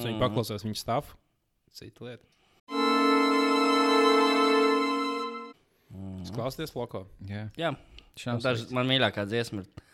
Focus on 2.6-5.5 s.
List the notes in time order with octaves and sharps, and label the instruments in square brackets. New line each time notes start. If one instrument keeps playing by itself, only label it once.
[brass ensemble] A3 D#4 A4 [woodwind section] A#3 C#4 [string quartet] C6 E6